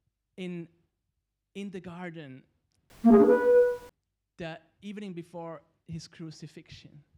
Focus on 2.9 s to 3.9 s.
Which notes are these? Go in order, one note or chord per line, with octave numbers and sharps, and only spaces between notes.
A#3
G#4
D4
B4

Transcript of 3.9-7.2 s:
the evening before his crucifixion?